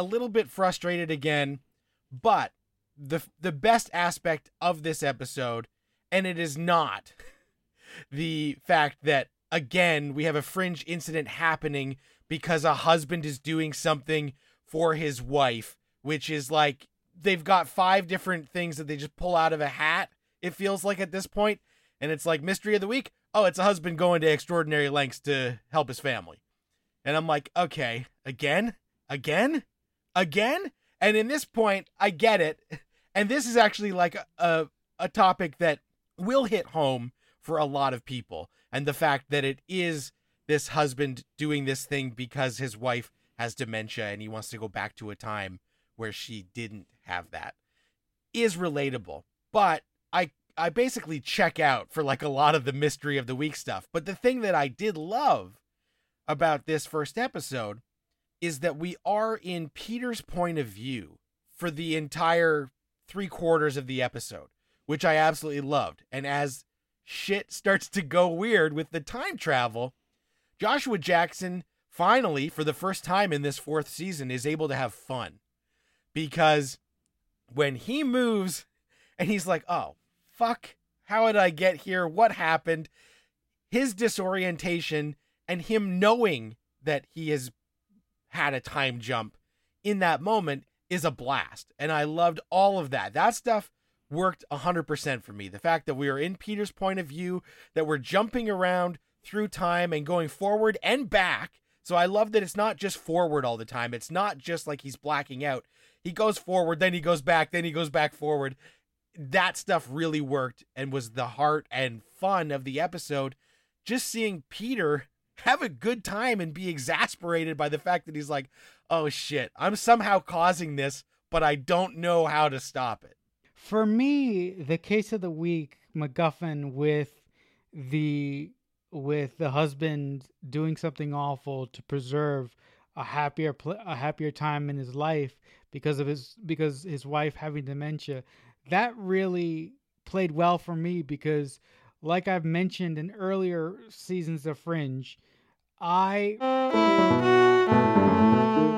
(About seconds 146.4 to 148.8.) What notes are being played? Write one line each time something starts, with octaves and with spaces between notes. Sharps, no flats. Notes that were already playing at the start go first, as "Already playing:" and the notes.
Already playing: C4
A3 E4
G3
F#3
B2
F#4
B2 A3
A2
G2
F#2
A2
B2
D#3